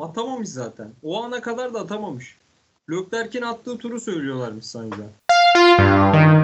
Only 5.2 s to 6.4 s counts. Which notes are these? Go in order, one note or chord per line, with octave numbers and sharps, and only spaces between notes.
F5
F4
G2
D#3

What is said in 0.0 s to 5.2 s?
Atamamış zaten. O ana kadar da atamamış. Leclerc'in attığı turu söylüyorlarmış Sainz'a.